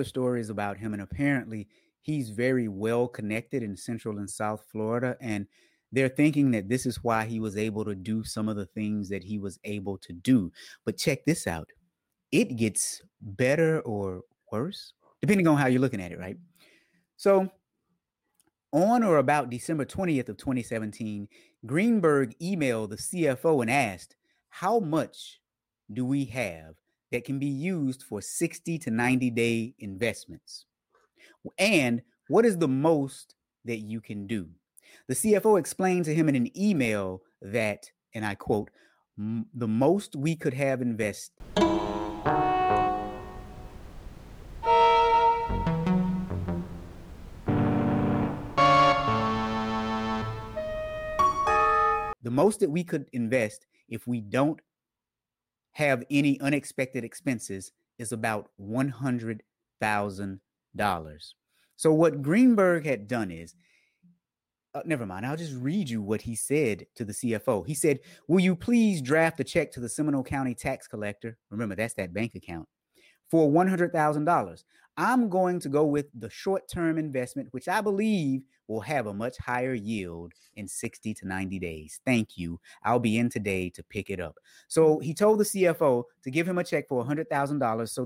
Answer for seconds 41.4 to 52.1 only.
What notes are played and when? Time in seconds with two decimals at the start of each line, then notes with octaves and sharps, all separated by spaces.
41.57 G#2 G#3 E4
42.26 D3 D#3 F#4
42.70 G#2
44.65 A#4 E5
45.49 F#1
45.66 E3
45.86 F#3
46.30 F#1
46.48 F2
47.48 G2 A#2 D3
48.58 D3 C#4 C#5 F5
49.07 A2
50.57 D#5
51.19 C#6
51.47 A4 D#5 G#5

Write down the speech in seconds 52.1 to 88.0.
the most that we could invest if we don't have any unexpected expenses is about $100,000. So what Greenberg had done is uh, never mind. I'll just read you what he said to the CFO. He said, Will you please draft a check to the Seminole County tax collector? Remember, that's that bank account for $100,000. I'm going to go with the short term investment, which I believe will have a much higher yield in 60 to 90 days. Thank you. I'll be in today to pick it up. So he told the CFO to give him a check for $100,000 so